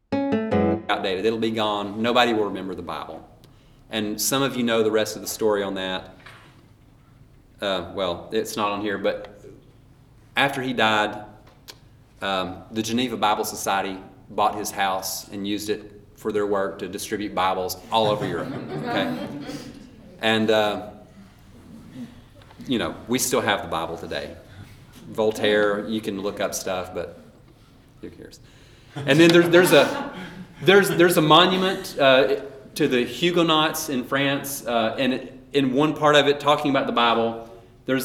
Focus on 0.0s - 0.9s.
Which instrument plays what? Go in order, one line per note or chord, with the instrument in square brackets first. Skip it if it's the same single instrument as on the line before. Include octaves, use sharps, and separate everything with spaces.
[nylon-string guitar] C#4
A3
F#2 E3 G#3